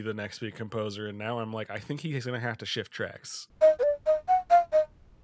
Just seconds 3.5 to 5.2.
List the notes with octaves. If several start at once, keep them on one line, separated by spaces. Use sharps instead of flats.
D#5
B4
D5
D#5
F#5
F5
D#5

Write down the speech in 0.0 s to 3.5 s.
the next big composer and now i'm like i think he's going to have to shift tracks